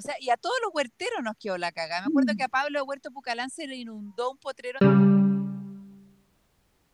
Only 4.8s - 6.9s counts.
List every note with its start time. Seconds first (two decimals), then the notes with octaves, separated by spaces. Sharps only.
4.81 C#3 G3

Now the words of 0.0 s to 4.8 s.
sea, y a todos los huerteros nos quedó la cagada. Me acuerdo que a Pablo Huerto Pucalán se le inundó un potrero